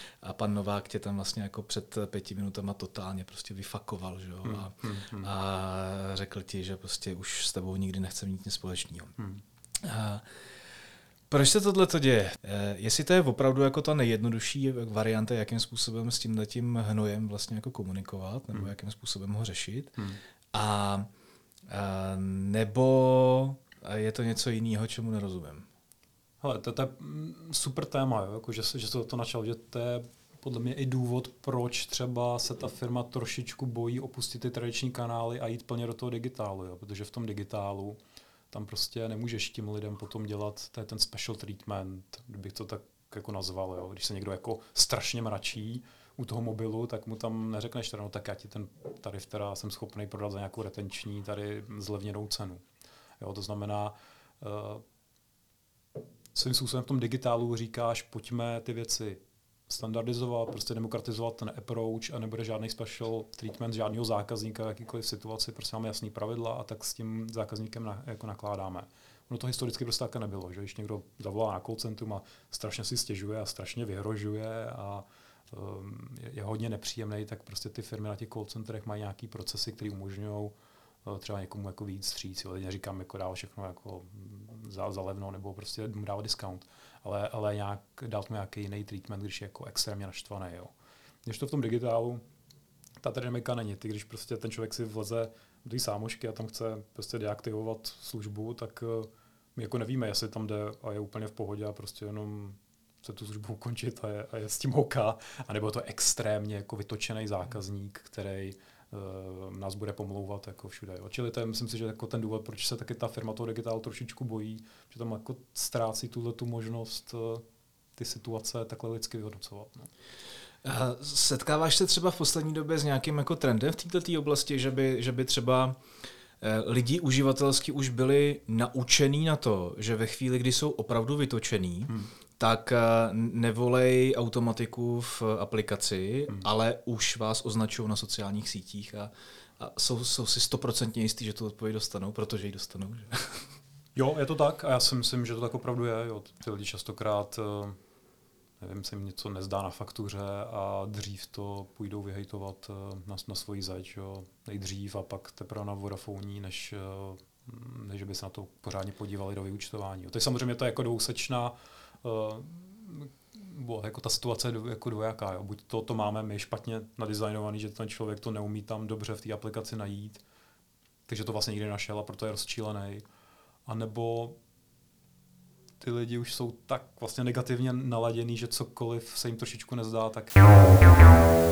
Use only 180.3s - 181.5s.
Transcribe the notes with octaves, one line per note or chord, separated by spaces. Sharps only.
G2
G#2
G2
F#2
F2
E2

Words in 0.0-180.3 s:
a pan Novák tě tam vlastně jako před pěti minutama totálně prostě vyfakoval, že jo, hmm. a, hmm. hmm. a řekl ti, že prostě už s tebou nikdy nechce mít nic společného. Hmm. A, proč se tohle to děje? Eh, jestli to je opravdu jako ta nejjednodušší varianta, jakým způsobem s tím tím hnojem vlastně jako komunikovat, nebo hmm. jakým způsobem ho řešit, hmm. a, a nebo je to něco jiného, čemu nerozumím? Hele, to, to je super téma, jo? Jako, že, že se to načal, že to je podle mě i důvod, proč třeba se ta firma trošičku bojí opustit ty tradiční kanály a jít plně do toho digitálu, jo? protože v tom digitálu tam prostě nemůžeš tím lidem potom dělat to je ten special treatment, kdybych to tak jako nazval. Jo. Když se někdo jako strašně mračí u toho mobilu, tak mu tam neřekneš, no tak já ti ten tarif teda jsem schopný prodat za nějakou retenční tady zlevněnou cenu. Jo, to znamená, uh, svým způsobem v tom digitálu říkáš, pojďme ty věci standardizovat, prostě demokratizovat ten approach a nebude žádný special treatment žádného zákazníka jakýkoliv situaci, prostě máme jasný pravidla a tak s tím zákazníkem na, jako nakládáme. Ono to historicky prostě také nebylo, že když někdo zavolá na call centrum a strašně si stěžuje a strašně vyhrožuje a um, je, je hodně nepříjemný, tak prostě ty firmy na těch call centrech mají nějaký procesy, které umožňují uh, třeba někomu jako víc stříc. Jo. Teď neříkám jako dál všechno jako za, za levno nebo prostě mu dávat discount ale, ale nějak, dát mu nějaký jiný treatment, když je jako extrémně naštvaný. Jo. Když to v tom digitálu, ta dynamika není. Ty, když prostě ten člověk si vleze do té sámošky a tam chce prostě deaktivovat službu, tak eh, my jako nevíme, jestli tam jde a je úplně v pohodě a prostě jenom chce tu službu ukončit a je, a je s tím OK, anebo to extrémně jako vytočený zákazník, který nás bude pomlouvat jako všude. Jo. Čili to je, myslím si, že jako ten důvod, proč se taky ta firma toho digitálu trošičku bojí, že tam jako ztrácí tuhle tu možnost uh, ty situace takhle lidsky vyhodnocovat. No. Setkáváš se třeba v poslední době s nějakým jako trendem v této oblasti, že by, že by třeba eh, lidi uživatelsky už byli naučený na to, že ve chvíli, kdy jsou opravdu vytočený, hmm tak eh, nevolej automatiku v aplikaci, hmm. ale už vás označují na sociálních sítích a, a jsou, jsou si stoprocentně jistí, že tu odpověď dostanou, protože ji dostanou. Že? Jo, je to tak a já si myslím, že to tak opravdu je. Jo. Ty lidi častokrát, eh, nevím, se jim něco nezdá na faktuře a dřív to půjdou vyhejtovat eh, na, na svoji zeď, jo. nejdřív a pak teprve na Vodafone, než, než by se na to pořádně podívali do vyučtování. Jo. To je samozřejmě to jako dvousečná bo, jako ta situace je jako dvojaká. Jo. Buď to, to máme my špatně nadizajnovaný, že ten člověk to neumí tam dobře v té aplikaci najít, takže to vlastně nikdy našel a proto je rozčílený. A nebo ty lidi už jsou tak vlastně negativně naladěný, že cokoliv se jim trošičku nezdá, tak